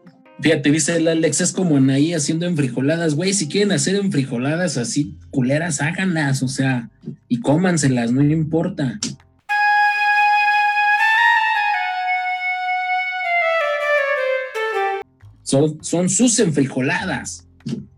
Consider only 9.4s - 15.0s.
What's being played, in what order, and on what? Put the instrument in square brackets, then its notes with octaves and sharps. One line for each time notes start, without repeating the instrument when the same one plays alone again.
[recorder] G#5
A5
A#5
A5
G#5
F#5
F5
E5
D5
D5
C#5
C5
A4
G4